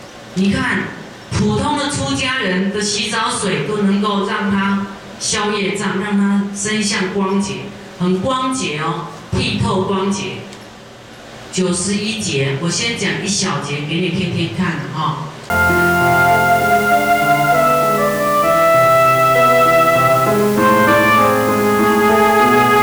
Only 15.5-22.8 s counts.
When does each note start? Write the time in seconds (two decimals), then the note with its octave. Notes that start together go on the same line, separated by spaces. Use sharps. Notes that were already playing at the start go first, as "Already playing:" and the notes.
Already playing: F2 C3 A3 F5
15.69 F3
16.00 C3
16.31 A3
16.62 G#3
16.91 D4
17.22 D3
17.52 B3 E5
17.83 G#3
17.98 D5
18.14 D4
18.43 E3 E5
18.74 C3
19.05 C3
19.35 B3
19.65 E3
19.95 C3
20.26 G#3
20.56 A2 C5
20.87 A2 D5
21.18 C4 G#4
21.48 G#3
21.79 A2
22.09 A3
22.40 B2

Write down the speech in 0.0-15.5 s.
你看普通的出家人的洗澡水都能够让他消业障，让他身相光洁，很光洁哦，剔透光洁。九十一节，我先讲一小节给你听听看哈。